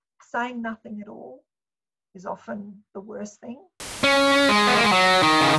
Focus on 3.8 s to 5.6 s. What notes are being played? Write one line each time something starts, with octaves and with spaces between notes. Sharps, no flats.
C#4
G#3
B3
A#3
G#3
F#3
D#3
C#3